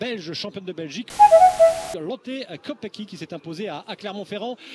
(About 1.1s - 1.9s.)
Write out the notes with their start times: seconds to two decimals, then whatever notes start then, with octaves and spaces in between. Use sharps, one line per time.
1.19 G#5
1.31 E5
1.39 F#5
1.59 E5